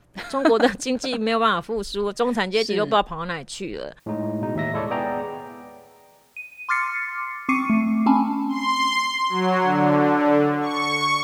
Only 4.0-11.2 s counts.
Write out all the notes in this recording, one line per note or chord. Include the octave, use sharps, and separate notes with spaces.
A2 G#3 D#4
B2 D#4
D#2 A2 E5 A#6
G#3 E4 A4 C#5 D5
B3 G#4 D5 G5 A#5
D#7
C6 D6 F6 A6 C7 C#7
C4 C#6 D6 C7 C#7 D#7
A3
C4 C#4 G#5 A5 B5
C6
F#3
D3
C#6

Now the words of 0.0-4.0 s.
中国的经济没有办法复苏，中产阶级都不知道跑到哪里去了。